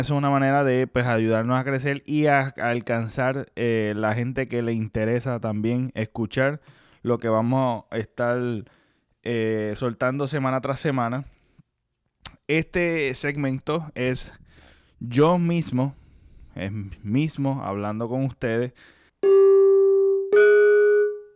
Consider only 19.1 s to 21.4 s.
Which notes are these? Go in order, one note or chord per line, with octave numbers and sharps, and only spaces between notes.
G4
G#4 F#6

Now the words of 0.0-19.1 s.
es una manera de pues, ayudarnos a crecer y a, alcanzar eh, la gente que le interesa también escuchar lo que vamos a estar eh, soltando semana tras semana. Este segmento es yo mismo, es mismo hablando con ustedes